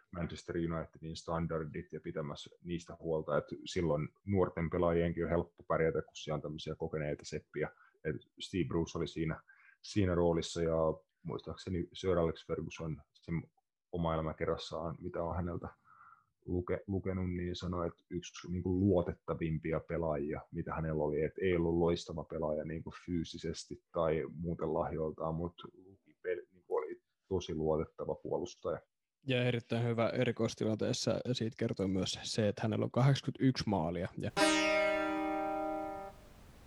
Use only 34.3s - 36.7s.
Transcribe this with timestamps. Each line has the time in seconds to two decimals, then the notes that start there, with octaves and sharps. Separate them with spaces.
34.37 G3 D#4